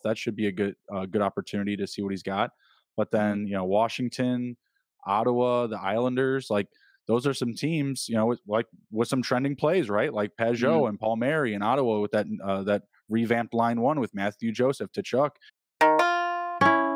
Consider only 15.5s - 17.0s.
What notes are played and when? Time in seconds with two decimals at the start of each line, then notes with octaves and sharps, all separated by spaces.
15.81 D#3
15.99 F4
16.61 C#4 E4